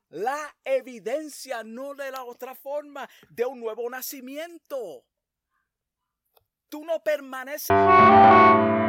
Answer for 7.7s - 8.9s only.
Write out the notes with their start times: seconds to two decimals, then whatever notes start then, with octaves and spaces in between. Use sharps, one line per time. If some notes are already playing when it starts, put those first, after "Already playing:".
Already playing: G2
7.86 F#4
7.99 A2
8.09 G2 G4
8.24 A2
8.31 F#4